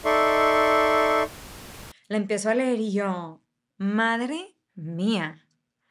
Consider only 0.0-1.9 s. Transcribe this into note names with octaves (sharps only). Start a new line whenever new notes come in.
D#4 A4 D5 E5 C6 C#6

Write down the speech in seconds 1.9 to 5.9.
la empiezo a leer y yo, madre mía.